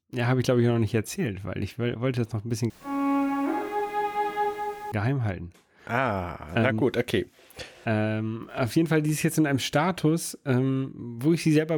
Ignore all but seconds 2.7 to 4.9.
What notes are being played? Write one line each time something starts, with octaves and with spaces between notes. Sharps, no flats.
C#4
G#4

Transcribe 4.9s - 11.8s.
geheim halten. Ah, na ähm, gut, okay. Ähm, auf jeden Fall, die ist jetzt in einem Status, ähm, wo ich sie selber